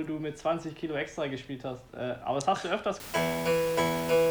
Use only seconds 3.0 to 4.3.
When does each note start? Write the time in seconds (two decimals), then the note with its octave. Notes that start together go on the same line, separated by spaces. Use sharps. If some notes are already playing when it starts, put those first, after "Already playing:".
3.14 E2 E4
3.46 E3
3.78 E2 E4
4.09 E3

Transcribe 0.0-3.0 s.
du mit 20 Kilo extra gespielt hast. Äh, aber das hast du öfters